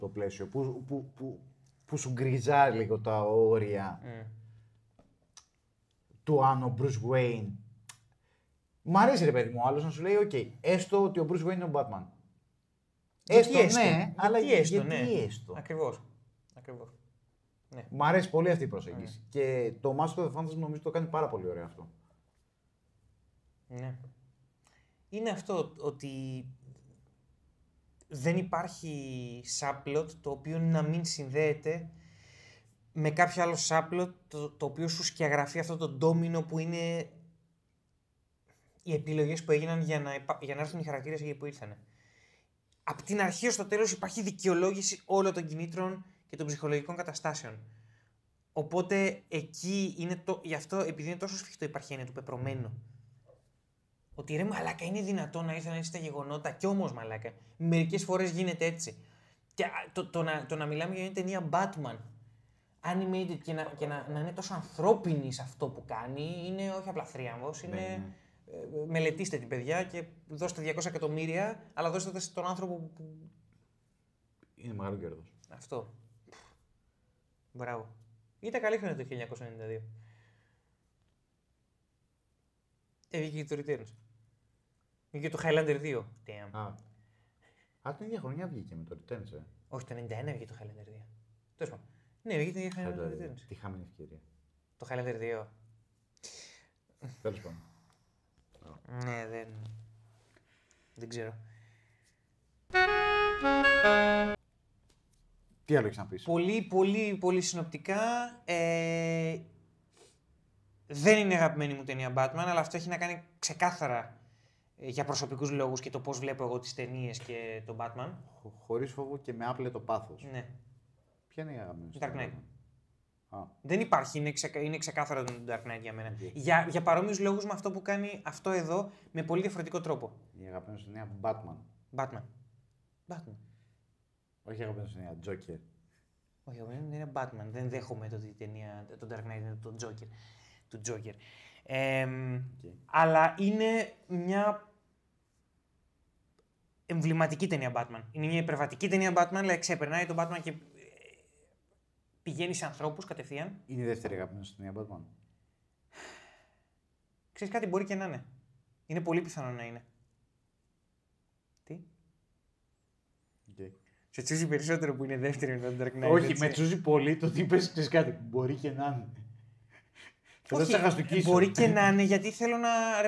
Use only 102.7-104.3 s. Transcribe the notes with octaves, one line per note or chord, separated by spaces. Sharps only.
F#4
G#4
C#4
C#5
G#3